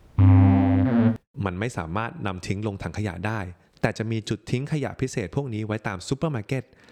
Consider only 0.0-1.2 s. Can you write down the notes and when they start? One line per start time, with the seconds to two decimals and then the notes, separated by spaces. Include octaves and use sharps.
0.18 G2 C4
0.85 C3
0.90 A#2 A#3
1.00 A2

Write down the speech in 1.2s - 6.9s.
มันไม่สามารถนำทิ้งลงถังขยะได้แต่จะมีจุดทิ้งขยะพิเศษพวกนี้ไว้ตามซูเปอร์มาร์เก็ต